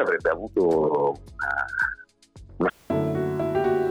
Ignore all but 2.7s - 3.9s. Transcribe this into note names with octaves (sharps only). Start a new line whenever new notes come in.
F#2 D3 A3 E4
F#4
E4
G4
F#4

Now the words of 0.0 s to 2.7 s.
avrebbe avuto una, una